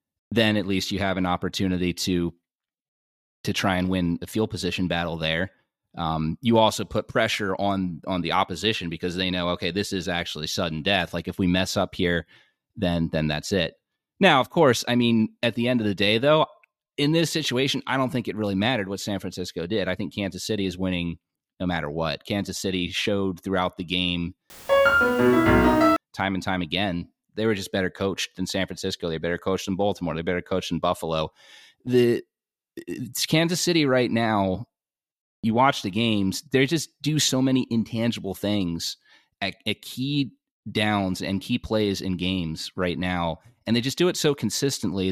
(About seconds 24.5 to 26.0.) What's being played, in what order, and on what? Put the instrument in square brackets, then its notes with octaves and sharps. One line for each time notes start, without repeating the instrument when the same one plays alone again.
[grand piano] C#5
F6
B3
B2
E4
B1
D#4
E5